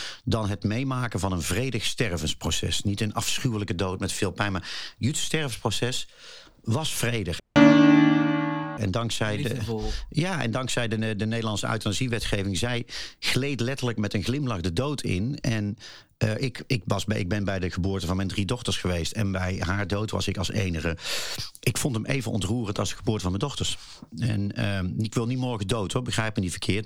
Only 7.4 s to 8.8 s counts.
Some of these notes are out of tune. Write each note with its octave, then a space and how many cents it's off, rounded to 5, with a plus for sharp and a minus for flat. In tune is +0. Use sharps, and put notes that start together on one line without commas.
D#3 +0 A#3 +0 D4 -30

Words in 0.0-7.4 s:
dan het meemaken van een vredig stervensproces. Niet een afschuwelijke dood met veel pijn, maar het stervensproces was vredig.